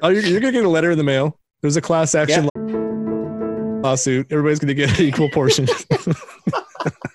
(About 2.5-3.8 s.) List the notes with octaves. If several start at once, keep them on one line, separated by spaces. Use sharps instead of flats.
A3
E4 A4
A3
E4 A4
A3
E4 A4
A3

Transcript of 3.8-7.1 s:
lawsuit. Everybody's gonna get an equal portion.